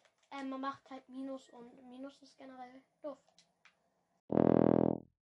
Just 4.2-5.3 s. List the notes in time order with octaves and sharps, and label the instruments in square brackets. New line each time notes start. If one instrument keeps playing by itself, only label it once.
[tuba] E1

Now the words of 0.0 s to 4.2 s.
äh, man macht halt Minus und Minus ist generell doof.